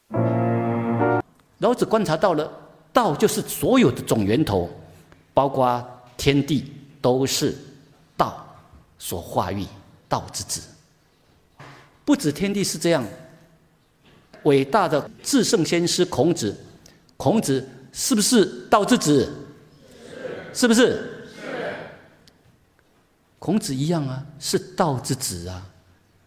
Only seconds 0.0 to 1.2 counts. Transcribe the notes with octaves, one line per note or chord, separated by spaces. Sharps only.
A#2 F3 A#3 C#4 E4
A#3 D4 F#4 A#4